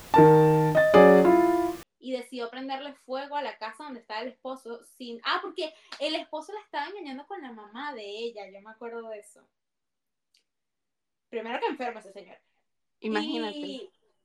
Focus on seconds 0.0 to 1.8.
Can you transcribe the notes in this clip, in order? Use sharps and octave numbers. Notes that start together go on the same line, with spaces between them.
D#3 A#4 A5
D#5 A6
F#3 C#4 G#4 D5
E4 F4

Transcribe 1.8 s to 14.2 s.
y decidió prenderle fuego a la casa donde estaba el esposo sin... Ah, porque el esposo la estaba engañando con la mamá de ella, yo me acuerdo de eso. Primero que enferma ese señor. Imagínate.